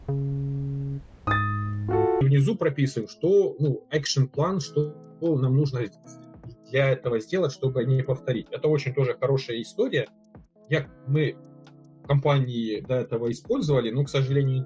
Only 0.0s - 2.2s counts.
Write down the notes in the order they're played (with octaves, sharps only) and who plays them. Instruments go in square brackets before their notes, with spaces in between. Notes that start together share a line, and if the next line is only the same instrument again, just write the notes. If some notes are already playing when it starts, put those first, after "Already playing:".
[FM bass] C#3
[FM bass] G#2 [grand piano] D#6 A6
[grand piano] F4 F#4 A4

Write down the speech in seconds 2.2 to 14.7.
внизу прописываем, что, ну, action план, что нам нужно для этого сделать, чтобы не повторить. Это очень тоже хорошая история. Я, мы компании до этого использовали, но, к сожалению, не